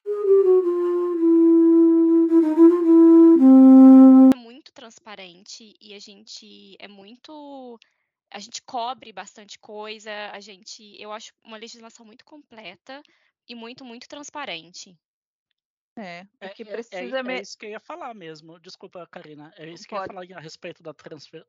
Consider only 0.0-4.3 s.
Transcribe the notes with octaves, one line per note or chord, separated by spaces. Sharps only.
G#4
G4
F#4
F4
E4
E4
D#4
E4
F4
E4
C4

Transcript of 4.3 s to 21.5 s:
é muito transparente e a gente é muito. A gente cobre bastante coisa. A gente. Eu acho uma legislação muito completa e muito, muito transparente. É, o É, que é- precisa é, me- é isso que eu ia falar mesmo. Desculpa, Karina. É isso que eu ia Pode. falar a respeito da, transfer-